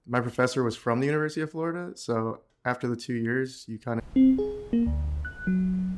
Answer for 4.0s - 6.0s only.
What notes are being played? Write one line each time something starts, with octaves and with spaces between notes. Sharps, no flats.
C4
G#4
A#3
D2
F#6
F#3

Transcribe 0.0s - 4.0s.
My professor was from the University of Florida, so after the two years, you kind